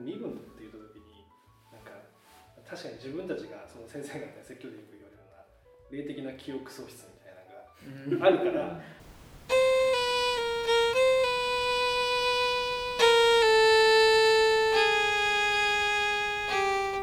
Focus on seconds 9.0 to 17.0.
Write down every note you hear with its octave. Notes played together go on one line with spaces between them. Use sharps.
C5
B4
A#4
A#4
C5
B4
A#4
A4
G#4
G4